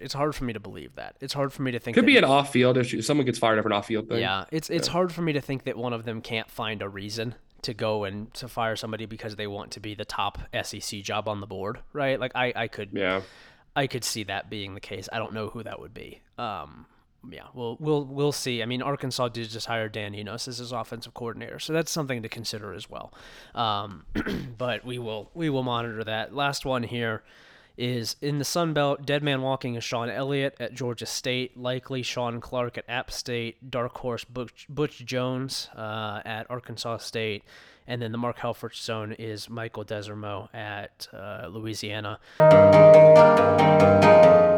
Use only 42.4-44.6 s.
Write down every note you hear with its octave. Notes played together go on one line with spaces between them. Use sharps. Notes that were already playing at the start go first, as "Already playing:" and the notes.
Already playing: D#3 D#4
G2
D#3 G#3
D#3
G3 A#3 D4
G2
D#3 G3 C4
G2
F3 G#3 D#4
F2